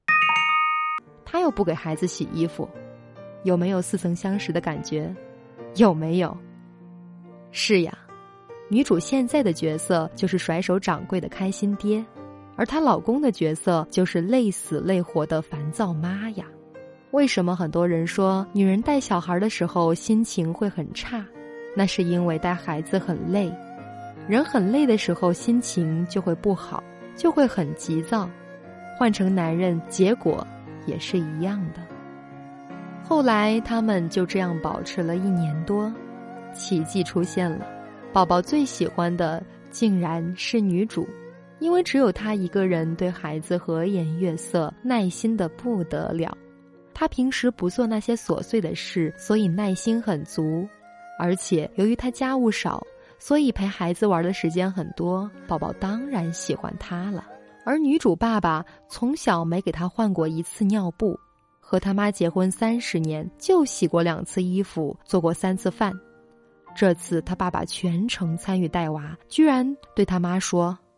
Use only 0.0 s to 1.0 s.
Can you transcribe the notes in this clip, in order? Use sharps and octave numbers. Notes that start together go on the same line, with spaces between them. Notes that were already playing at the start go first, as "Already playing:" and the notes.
D#6 A#6 D#7
C#7 F7
A#5
C#7 F7
D#6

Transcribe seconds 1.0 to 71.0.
他又不给孩子洗衣服，有没有似曾相识的感觉？有没有？是呀，女主现在的角色就是甩手掌柜的开心爹，而她老公的角色就是累死累活的烦躁妈呀。为什么很多人说女人带小孩的时候心情会很差？”那是因为带孩子很累，人很累的时候心情就会不好，就会很急躁。换成男人，结果也是一样的。后来他们就这样保持了一年多，奇迹出现了，宝宝最喜欢的竟然是女主，因为只有她一个人对孩子和颜悦色，耐心的不得了。他平时不做那些琐碎的事，所以耐心很足。而且由于他家务少，所以陪孩子玩的时间很多，宝宝当然喜欢他了。而女主爸爸从小没给他换过一次尿布，和他妈结婚三十年就洗过两次衣服，做过三次饭。这次他爸爸全程参与带娃，居然对他妈说